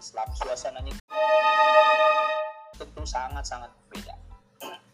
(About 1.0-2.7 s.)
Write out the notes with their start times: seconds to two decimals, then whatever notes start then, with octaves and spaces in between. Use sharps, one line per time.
1.13 D#5 A5 D#6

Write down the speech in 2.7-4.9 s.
tentu sangat-sangat berbeda.